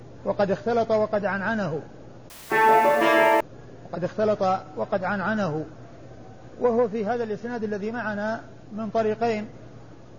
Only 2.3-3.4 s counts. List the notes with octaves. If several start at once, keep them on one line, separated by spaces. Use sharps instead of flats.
A3 A4
F5
D5
A#3 E4
A4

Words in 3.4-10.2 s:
وقد اختلط وقد عنعنه وهو في هذا الإسناد الذي معنا من طريقين